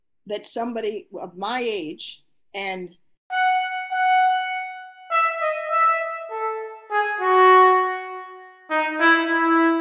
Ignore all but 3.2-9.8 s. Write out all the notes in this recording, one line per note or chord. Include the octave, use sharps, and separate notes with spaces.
F#5
F#5
E5
D#5
E5
A4
G#4
F#4
D#4
E4
E4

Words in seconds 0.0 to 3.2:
that somebody of my age and